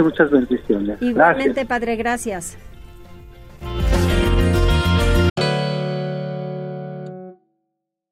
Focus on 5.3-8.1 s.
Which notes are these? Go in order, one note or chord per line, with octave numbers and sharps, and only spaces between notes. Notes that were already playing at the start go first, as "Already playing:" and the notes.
D2 F#3 B4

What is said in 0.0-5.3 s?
y muchas bendiciones. Igualmente, Padre, gracias.